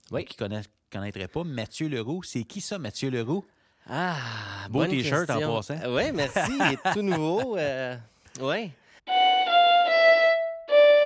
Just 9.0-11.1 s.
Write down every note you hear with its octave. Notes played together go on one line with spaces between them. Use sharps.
F#5
F5
E5
D5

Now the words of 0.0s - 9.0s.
Oui. qui connaissent, connaîtraient pas, Mathieu Leroux, c'est qui ça, Mathieu Leroux? Ah, Beau t-shirt en passant. Oui, merci. Il est tout nouveau. Euh, oui.